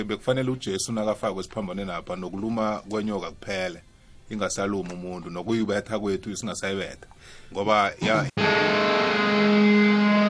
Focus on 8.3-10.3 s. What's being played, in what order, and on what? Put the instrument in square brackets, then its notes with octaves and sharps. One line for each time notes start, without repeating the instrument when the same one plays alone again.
[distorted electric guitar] G#3 A4